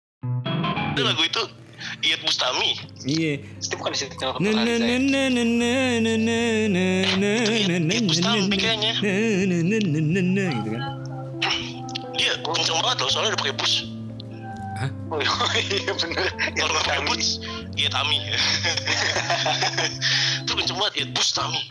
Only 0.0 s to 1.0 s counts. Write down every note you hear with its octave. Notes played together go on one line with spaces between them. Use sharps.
B2
C#3 E3 F#3 G#3 E5
D#2 G3 G#3 E4 F5 C6
F2 A2 D3 G5 G#5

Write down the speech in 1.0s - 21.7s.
ada lagu itu? Iyat Bustami. Iya. Itu bukan di situ Na na na na na na na na na na na na Itu Bustami kayaknya. na na na na na na gitu kan. Dia kenceng banget loh soalnya udah pakai bus. Hah? Oh iya bener. Kalau nggak pakai Kami. bus, Iyat Ami. Itu kenceng banget Iyat Bustami.